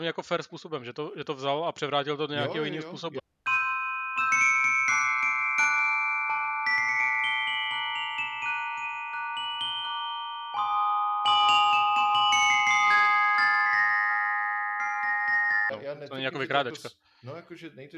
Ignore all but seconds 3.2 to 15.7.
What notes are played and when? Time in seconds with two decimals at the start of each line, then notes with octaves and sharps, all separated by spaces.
3.46 C6 E6 G6 D#7
4.16 C6 E6 G6 E7
4.32 C#7
4.41 D7
4.64 C#7
4.88 A5 D6 F#6 C7
5.23 D7
5.58 A5 D6 F#6 D7
6.30 A5 D6 F#6
6.66 B6
6.78 C7
6.89 C#7
7.00 A5 D6 F#6 D7
7.24 G7
7.47 F#7
7.71 A#5 D6 F#6 F#7
7.95 F7
8.18 E7
8.42 A#5 D6 F#6 D#7
8.77 D#7
9.13 A#5 D6 F#6
9.37 F#7
9.61 G7
9.84 A#5 D6 F#6
10.54 G#5 C6 D#6
11.25 G#5 C6 D#6 F#7
11.49 F7
11.73 E7
11.96 G#5 C6 D#6 E7
12.15 F#7
12.32 C#7
12.50 C7
12.67 G#5 C6 D#6 C7
12.90 G#6
13.38 G#5 C6 F6 A6
13.66 B6
13.73 A#6
14.09 G#5 C6 F6
14.80 G#5 C6 F6 C7
15.03 A#6
15.28 A#6
15.50 G#5 C6 F6 A6